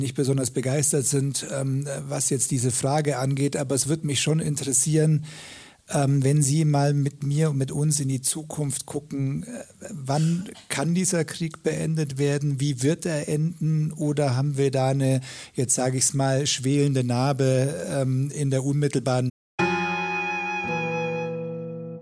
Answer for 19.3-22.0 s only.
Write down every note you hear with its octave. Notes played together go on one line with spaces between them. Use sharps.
F#2 F3 G#5
A#2 E3